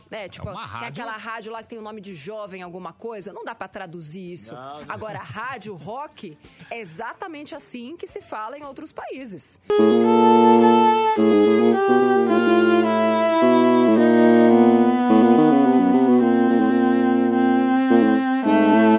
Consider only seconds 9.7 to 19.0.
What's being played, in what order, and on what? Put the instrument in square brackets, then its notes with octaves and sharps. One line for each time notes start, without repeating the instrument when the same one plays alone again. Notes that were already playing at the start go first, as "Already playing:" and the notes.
Already playing: [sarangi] G#4
[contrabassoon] A2
A#2
[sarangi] A4
A4
[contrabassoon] A2 [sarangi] G#4
[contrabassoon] G#2
A2
A#2
[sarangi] G4
[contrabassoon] B2
B2
A#2
[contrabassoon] A2 [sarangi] F4
[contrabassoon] A#2
A2
[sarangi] E4
[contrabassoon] B2
A2
[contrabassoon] A#2 [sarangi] D#4
[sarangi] B3
[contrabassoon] A2
A#2
D#3
C#3
C3
F#2
C3
B2
[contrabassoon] A#2 [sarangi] C4
[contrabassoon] A#2
A2
A#2
[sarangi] C4
[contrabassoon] A#2
A2
[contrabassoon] G#2 [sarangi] A3
[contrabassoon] A2